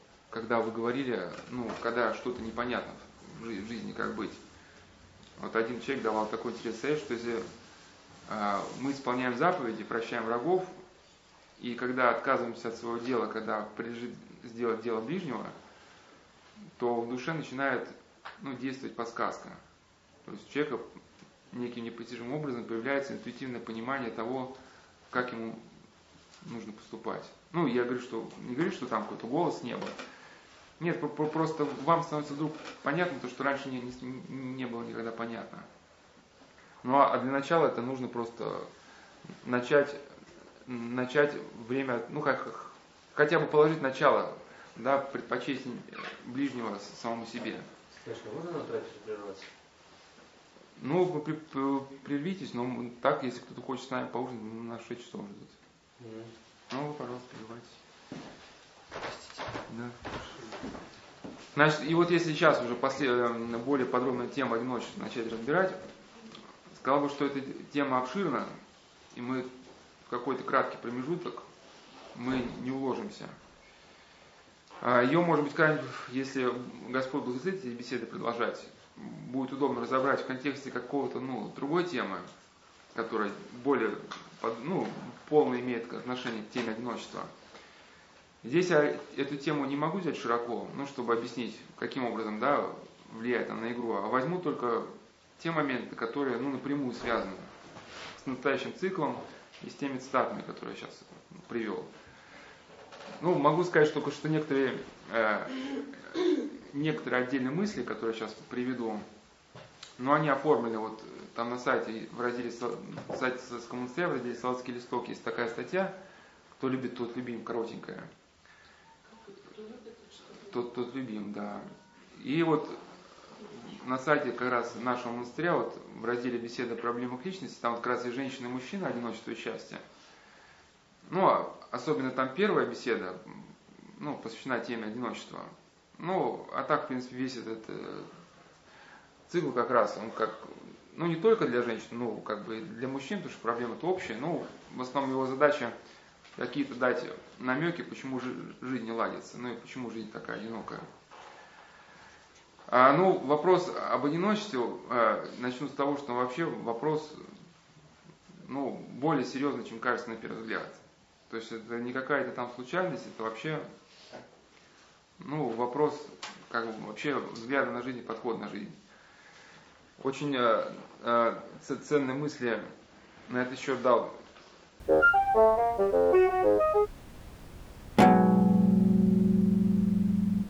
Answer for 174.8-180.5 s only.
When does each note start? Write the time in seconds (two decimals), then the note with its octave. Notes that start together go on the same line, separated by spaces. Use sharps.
174.88 D#2
175.01 F6
175.14 G5
175.35 A3
175.57 A#3
175.78 G3
175.92 F2
176.12 F#4
176.29 F#4
176.43 G#2
176.59 D#5
176.74 G#4
177.98 G#2 B2 F#3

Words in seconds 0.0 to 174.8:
когда вы говорили, ну, когда что-то непонятно в жизни, как быть. Вот один человек давал такой интересный совет, что если э, мы исполняем заповеди, прощаем врагов, и когда отказываемся от своего дела, когда прилежит сделать дело ближнего, то в душе начинает ну, действовать подсказка. То есть у человека неким непостижимым образом появляется интуитивное понимание того, как ему нужно поступать. Ну, я говорю, что не говорю, что там какой-то голос неба. Нет, просто вам становится вдруг понятно то, что раньше не, не, не было никогда понятно. Ну а для начала это нужно просто начать, начать время, ну как, хотя бы положить начало да, предпочесть ближнего самому себе. Конечно, можно на трафике прерваться? Ну, вы при, прервитесь, но так, если кто-то хочет с нами поужинать, на 6 часов ждут. Mm. Ну, вы, пожалуйста, прерывайтесь. Да. Значит, и вот если сейчас уже после, э, более подробно тему одиночества начать разбирать, сказал бы, что эта тема обширна, и мы в какой-то краткий промежуток мы не уложимся. А Ее, может быть, как если Господь благословит эти беседы продолжать, будет удобно разобрать в контексте какого-то, ну, другой темы, которая более, ну, полно имеет отношение к теме одиночества. Здесь я эту тему не могу взять широко, ну, чтобы объяснить, каким образом, да, влияет она на игру, а возьму только те моменты, которые, ну, напрямую связаны с настоящим циклом и с теми цитатами, которые я сейчас привел. Ну, могу сказать только, что некоторые, э, некоторые отдельные мысли, которые я сейчас приведу, но они оформлены вот там на сайте, в разделе, сайте монастыря, в разделе «Солодский листок» есть такая статья, кто любит, тот любим, коротенькая. Тот, тот любим, да. И вот на сайте как раз нашего монастыря, вот в разделе «Беседа о проблемах личности», там вот как раз и женщина, и мужчина, одиночество и счастье. Ну, а особенно там первая беседа, ну, посвящена теме одиночества. Ну, а так, в принципе, весь этот э, цикл как раз, он как, ну, не только для женщин, ну, как бы для мужчин, потому что проблема-то общая, ну, в основном его задача какие-то дать намеки, почему жизнь не ладится, ну и почему жизнь такая одинокая. А, ну, вопрос об одиночестве, а, начну с того, что вообще вопрос, ну, более серьезный, чем кажется на первый взгляд. То есть это не какая-то там случайность, это вообще, ну, вопрос, как бы, вообще взгляда на жизнь и подход на жизнь. Очень э, э, ценные мысли на этот счет дал